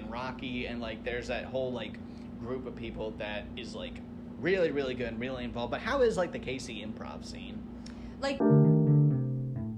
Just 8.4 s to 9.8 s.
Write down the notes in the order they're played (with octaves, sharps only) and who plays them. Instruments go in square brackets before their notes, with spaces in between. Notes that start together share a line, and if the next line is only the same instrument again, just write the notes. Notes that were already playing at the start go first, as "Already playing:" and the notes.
Already playing: [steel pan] A3 D4 G4 A#4
[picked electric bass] D3
D#3
D3
C3
A2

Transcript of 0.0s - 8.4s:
and Rocky, and like there's that whole like group of people that is like really, really good and really involved. But how is like the KC Improv scene? Like,